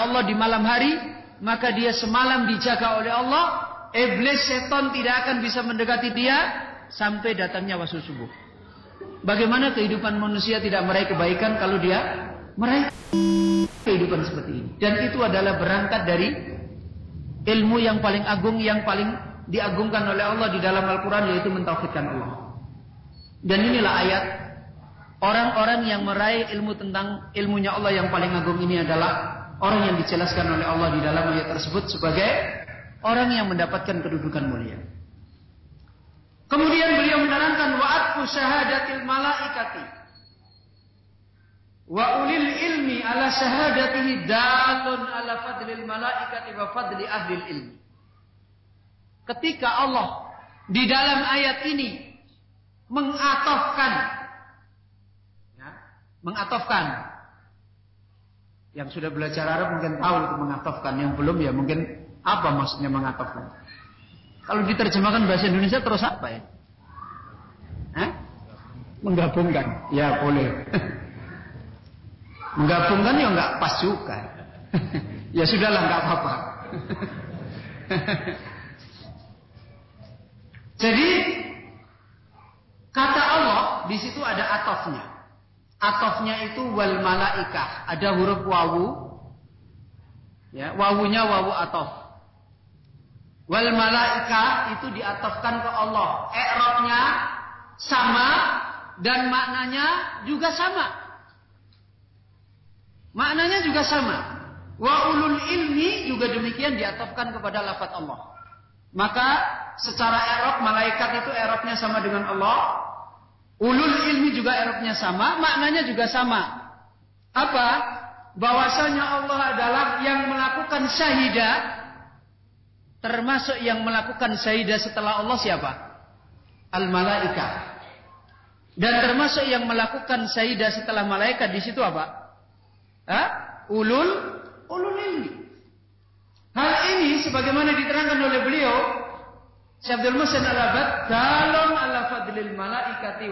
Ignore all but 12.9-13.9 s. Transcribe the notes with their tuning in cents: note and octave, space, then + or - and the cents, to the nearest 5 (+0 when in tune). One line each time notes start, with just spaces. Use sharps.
G3 +0 E4 +0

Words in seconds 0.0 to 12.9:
Allah di malam hari, maka dia semalam dijaga oleh Allah, iblis setan tidak akan bisa mendekati dia sampai datangnya waktu subuh. Bagaimana kehidupan manusia tidak meraih kebaikan kalau dia meraih